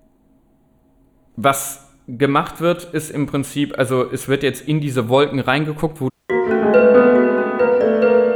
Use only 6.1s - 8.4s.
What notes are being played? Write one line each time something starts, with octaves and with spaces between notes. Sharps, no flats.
A#3 F#4
A3
C#4
G#3
A3 B4
B3 B4
F#4
C#4
A#3 B4
A3 D5
A#3 B4